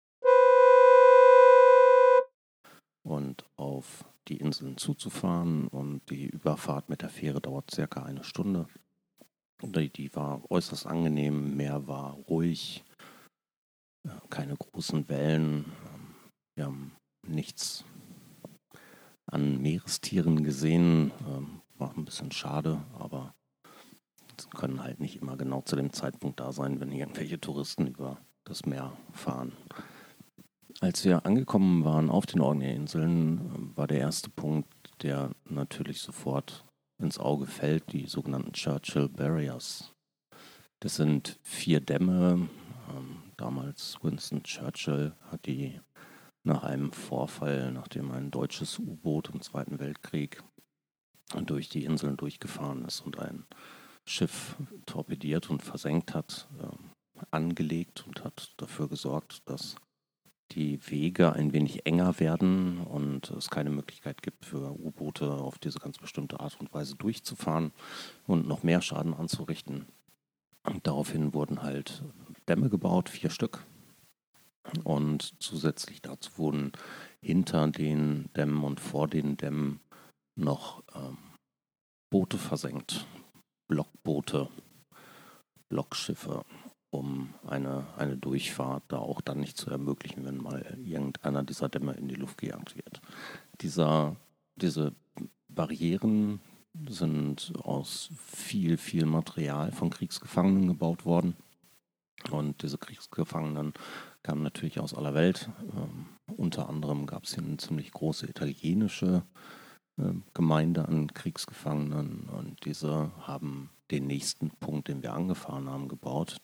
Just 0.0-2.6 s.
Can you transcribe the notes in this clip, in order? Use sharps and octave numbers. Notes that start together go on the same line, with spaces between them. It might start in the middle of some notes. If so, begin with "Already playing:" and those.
B4 C5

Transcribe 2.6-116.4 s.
und auf die Inseln zuzufahren. Und die Überfahrt mit der Fähre dauert circa eine Stunde. Die, die war äußerst angenehm, Meer war ruhig, keine großen Wellen. Ähm, wir haben nichts an Meerestieren gesehen. Ähm, war ein bisschen schade, aber sie können halt nicht immer genau zu dem Zeitpunkt da sein, wenn irgendwelche Touristen über das Meer fahren. Als wir angekommen waren auf den Orkney-Inseln, ähm, war der erste Punkt, der natürlich sofort ins Auge fällt, die sogenannten Churchill Barriers. Das sind vier Dämme. Ähm, damals Winston Churchill hat die nach einem Vorfall, nachdem ein deutsches U-Boot im Zweiten Weltkrieg durch die Inseln durchgefahren ist und ein Schiff torpediert und versenkt hat, äh, angelegt und hat dafür gesorgt, dass die Wege ein wenig enger werden und es keine Möglichkeit gibt für U-Boote auf diese ganz bestimmte Art und Weise durchzufahren und noch mehr Schaden anzurichten. Und daraufhin wurden halt Dämme gebaut, vier Stück, und zusätzlich dazu wurden hinter den Dämmen und vor den Dämmen noch ähm, Boote versenkt, Blockboote, Blockschiffe, um eine, eine Durchfahrt da auch dann nicht zu ermöglichen, wenn mal irgendeiner dieser Dämme in die Luft gejagt wird. Dieser, diese Barrieren sind aus viel, viel Material von Kriegsgefangenen gebaut worden. Und diese Kriegsgefangenen kamen natürlich aus aller Welt. Ähm, unter anderem gab es hier eine ziemlich große italienische äh, Gemeinde an Kriegsgefangenen und diese haben den nächsten Punkt, den wir angefahren haben, gebaut,